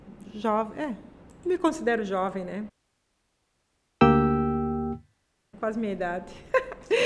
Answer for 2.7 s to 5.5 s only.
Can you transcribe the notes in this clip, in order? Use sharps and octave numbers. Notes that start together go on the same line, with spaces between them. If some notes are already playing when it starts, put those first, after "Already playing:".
D2 A#3 G4 G5 E6